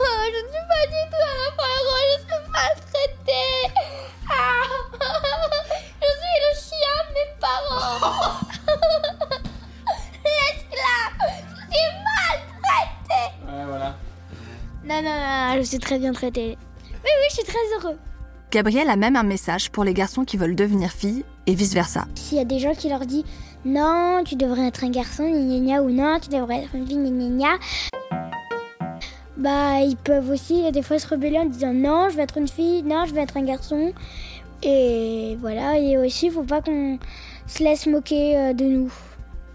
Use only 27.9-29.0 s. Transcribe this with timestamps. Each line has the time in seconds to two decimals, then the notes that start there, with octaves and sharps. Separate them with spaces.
27.93 C5
28.11 E2
28.32 A#5
28.51 A#4
28.80 E2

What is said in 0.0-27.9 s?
Je ne suis pas du tout un enfant heureux, je suis maltraitée ah Je suis le chien de mes parents Non, non, non, je suis très bien traitée. Mais oui, je suis très heureux. Gabrielle a même un message pour les garçons qui veulent devenir filles et vice-versa. S'il y a des gens qui leur disent non, tu devrais être un garçon, gna ou non, tu devrais être une fille, gna